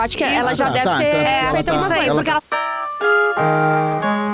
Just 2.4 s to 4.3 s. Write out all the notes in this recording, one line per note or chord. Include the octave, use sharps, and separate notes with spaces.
E4 D5 G5 A#5
F4 G#4 F5 G#5
D#3 G#3 G5
G#3 C#5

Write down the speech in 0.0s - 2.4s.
acho que ela Isso. já Tá, deve tá, ter então É, ela feito tá- alguma aí, coisa. ela porque tá ela